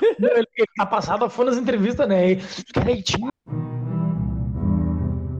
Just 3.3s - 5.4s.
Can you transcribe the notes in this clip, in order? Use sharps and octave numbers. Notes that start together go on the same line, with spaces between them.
B2 D#3
E3 G3
C2 A#2
E2 G2
C3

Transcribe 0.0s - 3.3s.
Tá passado a fone nas entrevistas, né? Tu quer leitinho?